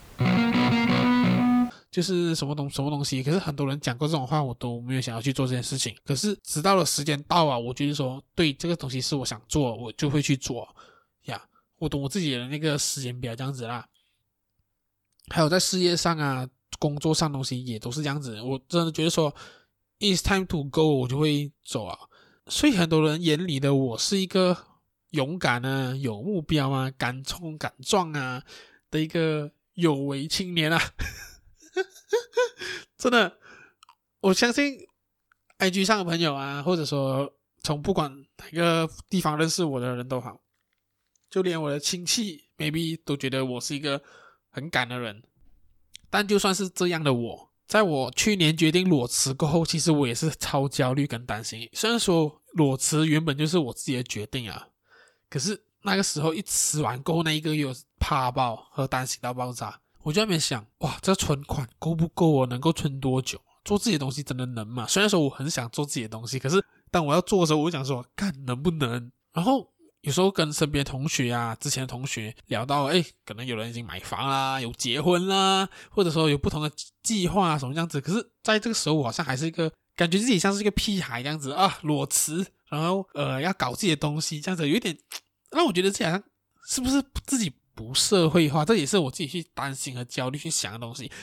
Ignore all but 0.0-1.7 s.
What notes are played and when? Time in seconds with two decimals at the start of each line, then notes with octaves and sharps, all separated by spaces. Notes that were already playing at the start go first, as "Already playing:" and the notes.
0.20 B2 F#3
0.37 A#3
0.54 B2 F#3 B3
0.71 A#3
0.89 B2 F#3 B3
1.23 B2 F#3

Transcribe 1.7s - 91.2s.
就是什么东什么东西。可是很多人讲过这种话，我都没有想要去做这件事情。可是直到了时间到啊，我觉得说，对这个东西是我想做，我就会去做呀。我懂我自己的那个时间表这样子啦。还有在事业上啊，工作上东西也都是这样子。我真的觉得说，it's time to go，我就会走啊。所以很多人眼里的我是一个勇敢啊、有目标啊、敢冲敢撞啊的一个有为青年啊，真的，我相信 IG 上的朋友啊，或者说 从不管哪个地方认识我的人都好，就连我的亲戚 maybe 都觉得我是一个 很敢的人。但就算是这样的我。在我去年决定裸辞过后，其实我也是超焦虑跟担心。虽然说裸辞原本就是我自己的决定啊，可是那个时候一辞完过后那一个月，怕爆和担心到爆炸。我就在那边想，哇，这存款够不够？我能够存多久？做自己的东西真的能吗？虽然说我很想做自己的东西，可是当我要做的时候，我就想说，看能不能？然后。有时候跟身边同学啊，之前的同学聊到，哎，可能有人已经买房啦，有结婚啦，或者说有不同的计划啊，什么样子。可是在这个时候，我好像还是一个感觉自己像是一个屁孩这样子啊，裸辞，然后呃要搞自己的东西，这样子有一点让我觉得这样是不是自己不社会化，这也是我自己去担心和焦虑去想的东西。